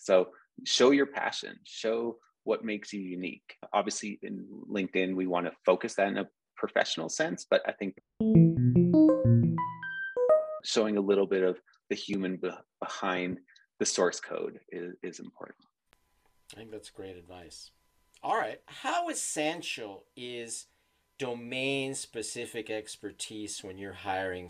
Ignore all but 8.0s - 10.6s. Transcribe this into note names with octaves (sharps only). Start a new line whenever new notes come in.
A3
E3
B2
F3
D#4
C5
A#2
E3
B5
G6
B4
D#5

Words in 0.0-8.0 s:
So show your passion, show what makes you unique. Obviously, in LinkedIn, we want to focus that in a professional sense, but I think